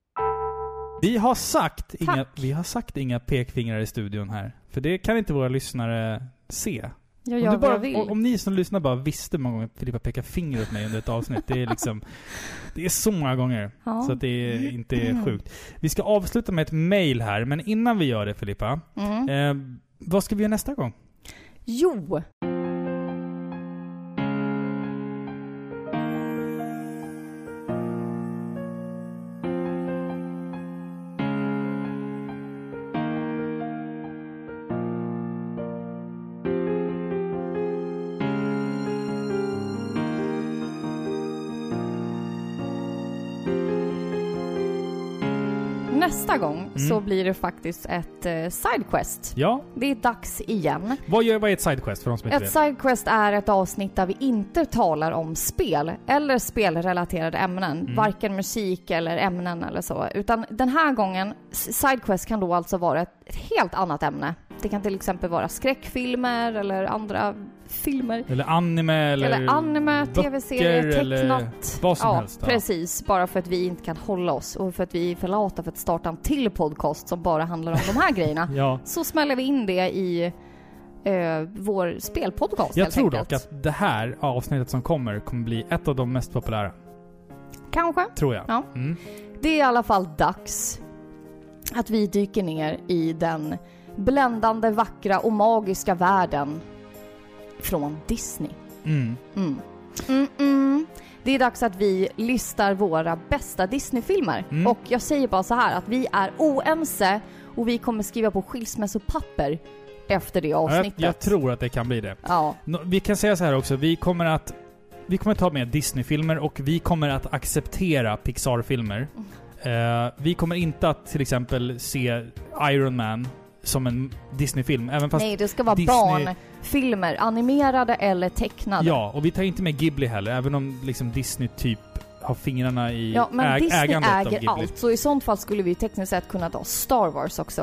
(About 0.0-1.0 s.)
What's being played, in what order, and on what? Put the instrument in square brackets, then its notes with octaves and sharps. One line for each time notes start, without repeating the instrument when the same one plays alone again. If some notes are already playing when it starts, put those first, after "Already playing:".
[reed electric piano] C#2 A4 G5 B5 E6